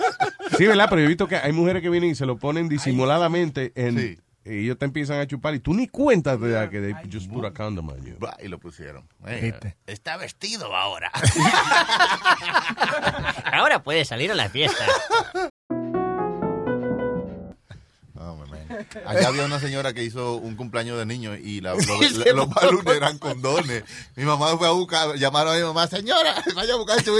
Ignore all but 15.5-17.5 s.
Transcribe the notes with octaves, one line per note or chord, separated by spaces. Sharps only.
B2 E4
B1 F#4
F3 G#4
G#1 A4
B2 B4
B4
C#2
B4
F#1